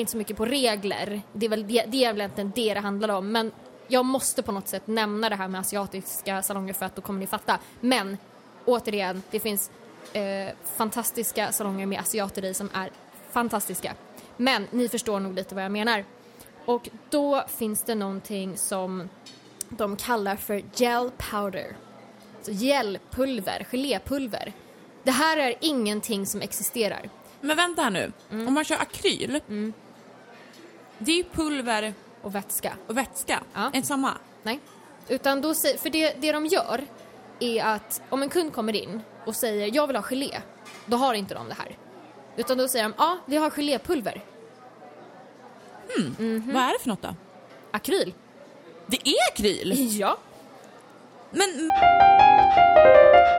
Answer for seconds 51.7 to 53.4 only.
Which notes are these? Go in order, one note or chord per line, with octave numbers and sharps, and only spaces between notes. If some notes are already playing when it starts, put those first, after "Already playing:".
Already playing: G5
F5
G5
G#5
G5
F5
D#5
C5
D5
D#5
F5